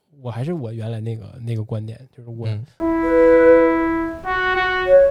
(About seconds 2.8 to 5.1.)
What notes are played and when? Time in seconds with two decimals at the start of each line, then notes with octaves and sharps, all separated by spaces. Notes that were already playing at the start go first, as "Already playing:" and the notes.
Already playing: E4
3.04 B4
4.25 F#4
4.55 F#4
4.87 C#5